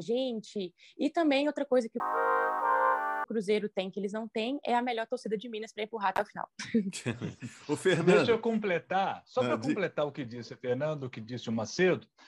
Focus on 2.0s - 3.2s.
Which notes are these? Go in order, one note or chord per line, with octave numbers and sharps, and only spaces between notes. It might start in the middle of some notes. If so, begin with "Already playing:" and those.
Already playing: G#3 C4 D#4 F#4
A#4 C5
A3 D4 G4 A#4 C5